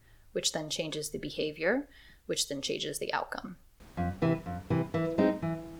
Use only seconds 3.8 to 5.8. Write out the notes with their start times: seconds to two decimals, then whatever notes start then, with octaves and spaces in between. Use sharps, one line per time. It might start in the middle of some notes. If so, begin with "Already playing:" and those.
3.97 F2
4.22 C3 E3
4.46 F2
4.70 C3 E3
4.94 E3
5.18 G#3 C4 D#4
5.42 E3